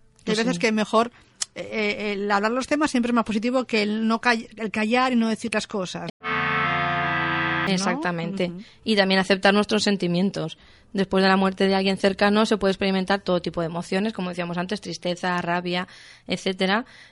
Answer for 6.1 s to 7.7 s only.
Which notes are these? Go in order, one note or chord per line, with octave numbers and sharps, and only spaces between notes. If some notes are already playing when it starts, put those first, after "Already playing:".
F2 D3 F3 A3 B3 A4
F4 F5
E4 E5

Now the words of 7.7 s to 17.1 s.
Exactamente. Y también aceptar nuestros sentimientos. Después de la muerte de alguien cercano se puede experimentar todo tipo de emociones, como decíamos antes, tristeza, rabia, etcétera.